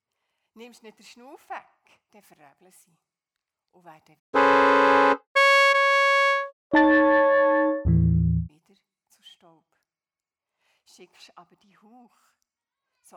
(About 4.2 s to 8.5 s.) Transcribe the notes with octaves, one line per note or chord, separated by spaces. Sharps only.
C#4 G#4 A4 B4 C5
C#5
C#5
D#4 C#5 A5 A6
D#2 A2 E3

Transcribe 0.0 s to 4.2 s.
Nimmst nicht den Schnuff weg, dann verrebeln sie und werden